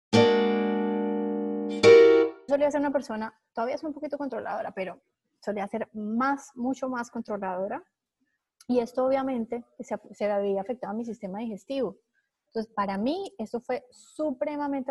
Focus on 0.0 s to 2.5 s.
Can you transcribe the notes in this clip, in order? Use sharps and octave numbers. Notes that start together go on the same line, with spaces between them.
G#3 A#3 D4 F#4 D5
E4 F#4 G4 A#4 D5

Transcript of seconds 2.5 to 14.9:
solía ser una persona, todavía soy un poquito controladora, pero solía ser más, mucho más controladora. Y esto obviamente se, se había afectado a mi sistema digestivo. Entonces, para mí, eso fue supremamente